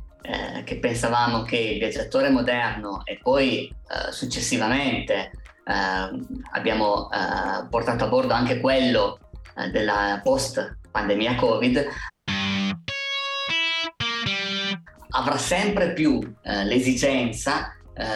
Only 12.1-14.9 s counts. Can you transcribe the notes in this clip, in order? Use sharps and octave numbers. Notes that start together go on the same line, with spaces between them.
G2
C#5
E4
A#3
G3